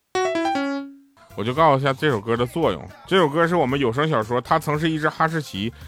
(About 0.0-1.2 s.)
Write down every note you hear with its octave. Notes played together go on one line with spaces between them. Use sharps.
F#4
E5
E4
G5
C#4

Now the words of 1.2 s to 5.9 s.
我就告诉一下这首歌的作用。这首歌是我们有声小说，它曾是一只哈士奇